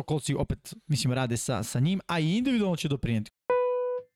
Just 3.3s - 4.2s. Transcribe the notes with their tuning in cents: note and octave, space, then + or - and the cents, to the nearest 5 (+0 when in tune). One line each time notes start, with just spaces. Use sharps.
B4 +5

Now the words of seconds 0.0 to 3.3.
kolci opet, mislim, rade sa, sa njim, a i individualno će doprinjeti.